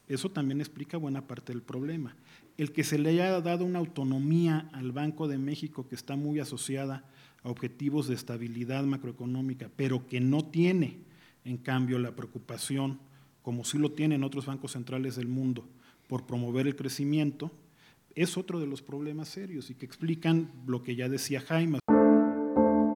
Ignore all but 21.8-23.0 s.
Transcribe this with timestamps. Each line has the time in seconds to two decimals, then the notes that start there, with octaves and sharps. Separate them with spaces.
21.88 A3 D4 A4 C5
22.56 A3 D4 A4 C5